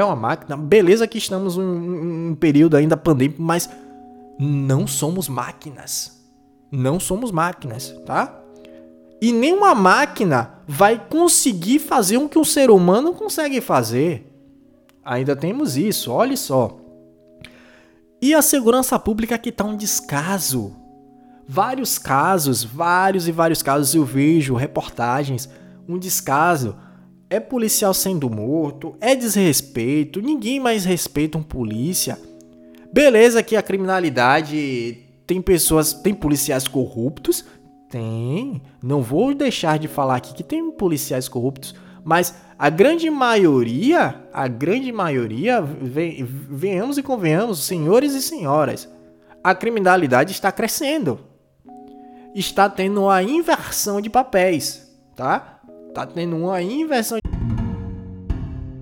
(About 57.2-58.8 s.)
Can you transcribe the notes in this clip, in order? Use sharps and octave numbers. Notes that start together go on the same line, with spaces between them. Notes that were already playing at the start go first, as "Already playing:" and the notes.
C#3
C3
A#2
G#2
F#2
C3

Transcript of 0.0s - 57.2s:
é uma máquina. Beleza que estamos em um período ainda pandêmico, mas não somos máquinas. Não somos máquinas, tá? E nenhuma máquina vai conseguir fazer o que um ser humano consegue fazer. Ainda temos isso, olhe só. E a segurança pública que está um descaso. Vários casos, vários e vários casos eu vejo reportagens, um descaso. É policial sendo morto, é desrespeito, ninguém mais respeita um polícia. Beleza que a criminalidade tem pessoas, tem policiais corruptos, tem. Não vou deixar de falar aqui que tem policiais corruptos, mas a grande maioria, a grande maioria, venhamos e convenhamos, senhores e senhoras, a criminalidade está crescendo. Está tendo uma inversão de papéis, tá? Tá tendo uma inversão